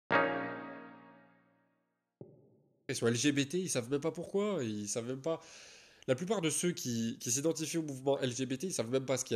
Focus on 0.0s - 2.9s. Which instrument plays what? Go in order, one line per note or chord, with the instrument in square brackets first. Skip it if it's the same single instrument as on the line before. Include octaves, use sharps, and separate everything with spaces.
[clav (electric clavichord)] A#1 A#3 C#4 D#4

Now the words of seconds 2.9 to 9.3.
Ils sont LGBT, ils savent même pas pourquoi, ils savent même pas. La plupart de ceux qui, s'identifient au mouvement LGBT, ils savent même pas ce qu'il